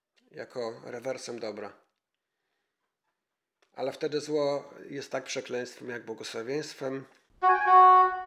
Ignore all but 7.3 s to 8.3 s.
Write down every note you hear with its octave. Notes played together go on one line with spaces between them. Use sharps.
F#4
G#5
G5
G#5
F#4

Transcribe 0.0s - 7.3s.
jako rewersem dobra. Ale wtedy zło jest tak przekleństwem jak błogosławieństwem,